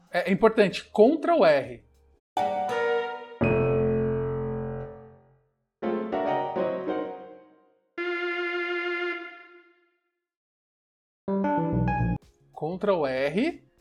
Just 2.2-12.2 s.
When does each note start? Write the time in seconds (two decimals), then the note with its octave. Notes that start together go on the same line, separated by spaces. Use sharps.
2.37 G3 A#3 D5 F#5
2.69 B3 A#4
3.41 F1 A3 D#7
5.82 F#3 G#3 A3 C4 F4 A4
6.12 D4 F#4 A#4 E5 F#5 A#5
6.25 A#4 D5 D#5 F#5 G5 A#5
6.56 F#3 C4 E4 F#4 C5 D#5
6.87 D#4 A#4 C5 F#5
7.98 F4
11.28 G3
11.44 D4
11.58 E3
11.73 B1
11.88 G#5
12.00 A#1